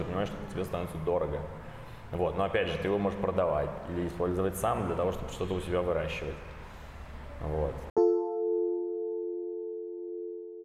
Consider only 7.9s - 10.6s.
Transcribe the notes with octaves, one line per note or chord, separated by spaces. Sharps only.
F4 A4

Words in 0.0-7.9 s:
понимаешь, что тебе становится дорого. Вот. Но опять же, ты его можешь продавать или использовать сам для того, чтобы что-то у себя выращивать. Вот.